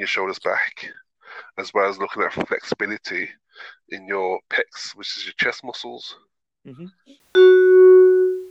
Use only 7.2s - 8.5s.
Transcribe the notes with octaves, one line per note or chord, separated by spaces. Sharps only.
F#4